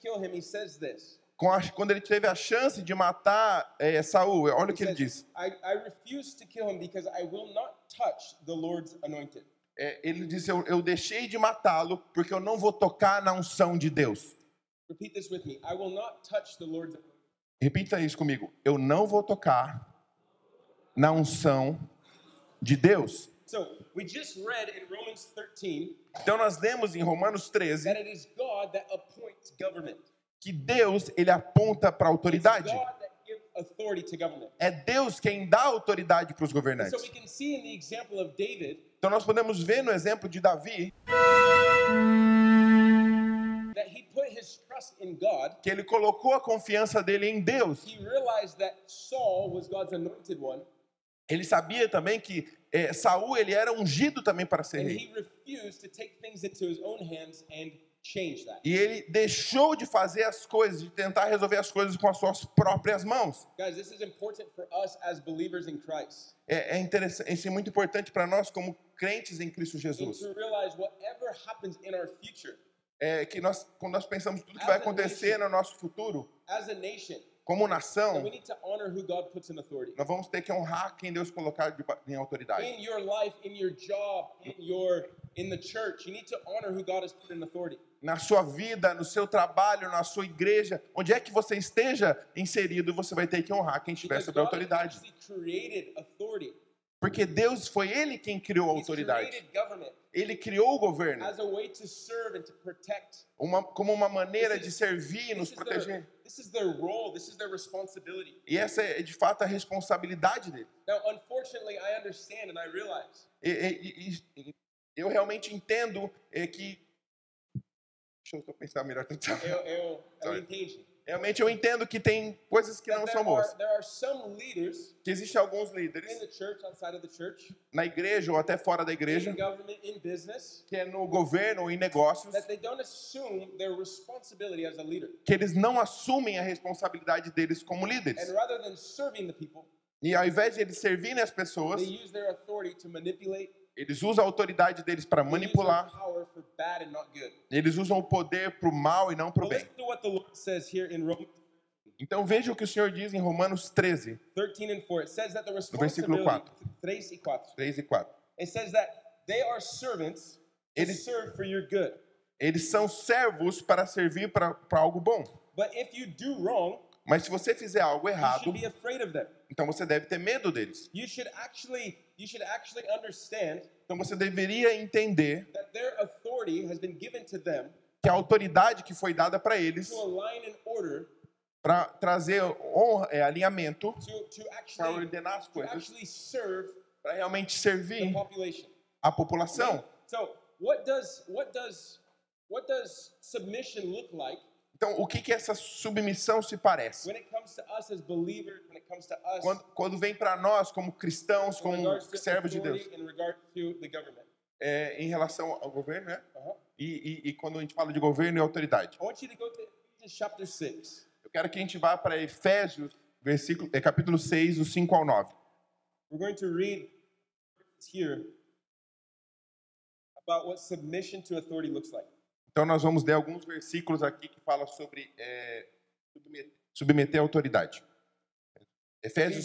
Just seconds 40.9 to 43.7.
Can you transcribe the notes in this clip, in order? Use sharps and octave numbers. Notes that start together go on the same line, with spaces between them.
B4 E5
A3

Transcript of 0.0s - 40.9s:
kill him, he says this. Quando ele teve a chance de matar é, Saul. Olha o que ele diz. É, ele disse: eu, eu deixei de matá-lo porque eu não vou tocar na unção de Deus. Repita isso comigo. Eu não vou tocar na unção de Deus. So, we just read in Romans 13 Então nós lemos em Romanos 13 that it is God that appoints government. Que Deus ele aponta para a autoridade. É Deus quem dá autoridade para os So we governantes. can see in the example of David Então nós podemos ver no exemplo de Davi